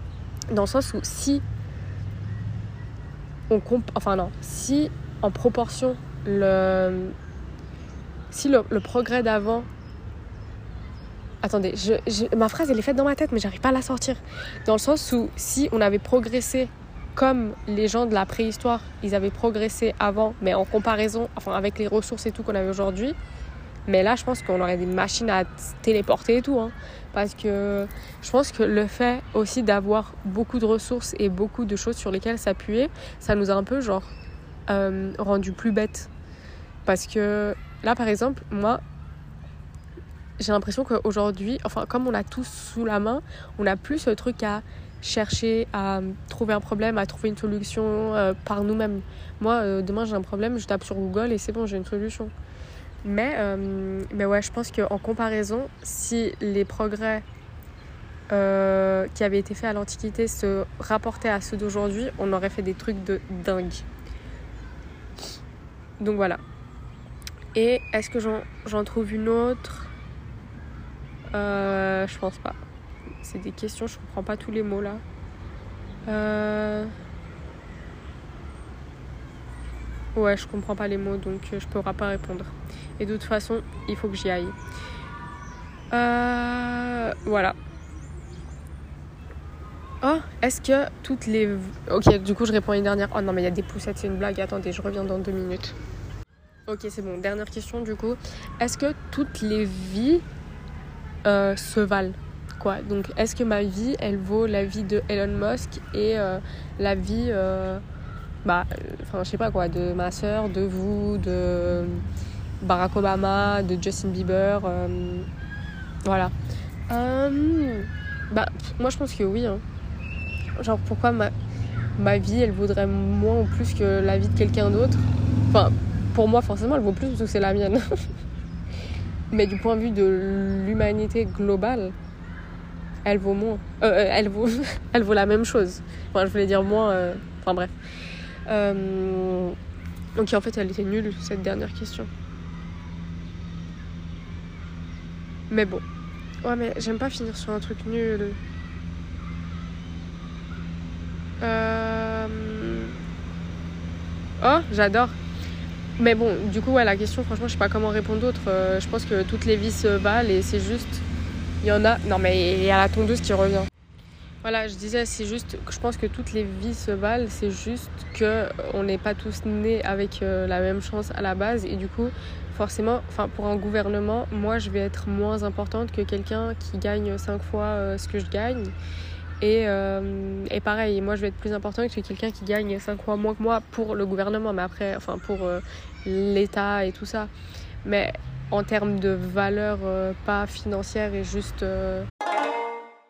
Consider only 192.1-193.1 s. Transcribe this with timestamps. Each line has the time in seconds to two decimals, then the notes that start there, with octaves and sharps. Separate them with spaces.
192.21 G#4
192.26 F4
192.32 G#3
192.38 D4
192.43 A#3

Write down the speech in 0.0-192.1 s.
dans le sens où si on comp enfin non, si en proportion le si le progrès d'avant Attendez, ma phrase elle est faite dans ma tête, mais j'arrive pas à la sortir. Dans le sens où si on avait progressé comme les gens de la préhistoire, ils avaient progressé avant, mais en comparaison, enfin avec les ressources et tout qu'on avait aujourd'hui, mais là je pense qu'on aurait des machines à téléporter et tout. Hein. parce que je pense que le fait aussi d'avoir beaucoup de ressources et beaucoup de choses sur lesquelles s'appuyer, ça nous a un peu genre euh, rendu plus bêtes. Parce que là par exemple, moi j'ai l'impression qu'aujourd'hui, enfin comme on a tous sous la main, on n'a plus ce truc à chercher à trouver un problème, à trouver une solution euh, par nous-mêmes. Moi, euh, demain j'ai un problème, je tape sur Google et c'est bon, j'ai une solution. Mais, euh, mais ouais, je pense qu'en comparaison, si les progrès qui avaient été faits à l'Antiquité se rapportaient à ceux d'aujourd'hui, on aurait fait des trucs de dingue. Donc voilà. Et est-ce que j'en trouve une autre? Euh, je pense pas. C'est des questions, je comprends pas tous les mots là. Euh... Ouais, je comprends pas les mots donc euh, je pourrai pas répondre. Et de toute façon, il faut que j'y aille. Euh... Voilà. Oh, est-ce que toutes les. Ok, du coup, je réponds à une dernière. Oh non, mais il y a des poussettes, c'est une blague. Attendez, je reviens dans deux minutes. Ok, c'est bon. Dernière question, du coup. Est-ce que toutes les vies euh, se valent. Quoi. Donc est-ce que ma vie, elle vaut la vie de Elon Musk et euh, la vie, euh, bah, enfin je sais pas quoi, de ma soeur, de vous, de Barack Obama, de Justin Bieber, voilà. bah, moi je pense que oui. Hein. Genre pourquoi ma, ma vie, elle vaudrait moins ou plus que la vie de quelqu'un d'autre? Enfin, pour moi forcément, elle vaut plus parce que c'est la mienne. Mais du point de vue de l'humanité globale, elle vaut moins. Euh, euh, elle, vaut, elle vaut la même chose. Enfin, je voulais dire moins. Euh, enfin, bref. donc, en fait, elle était nulle, cette dernière question. Mais bon. Ouais, mais j'aime pas finir sur un truc nul. Oh, j'adore. Mais bon, du coup, ouais, la question, franchement, je sais pas comment répondre d'autre. Euh, je pense que toutes les vies se valent et c'est juste. Il y en a. Non, mais il y a la tondeuse qui revient. Voilà, je disais, c'est juste. Je pense que toutes les vies se valent. C'est juste que on n'est pas tous nés avec euh, la même chance à la base. Et du coup, forcément, pour un gouvernement, moi, je vais être moins importante que quelqu'un qui gagne cinq fois euh, ce que je gagne. Et, euh, et, pareil, moi je vais être plus important que quelqu'un qui gagne 5 fois moins que moi pour le gouvernement, mais après, enfin pour euh, l'État et tout ça. Mais en termes de valeur, euh, pas financière et juste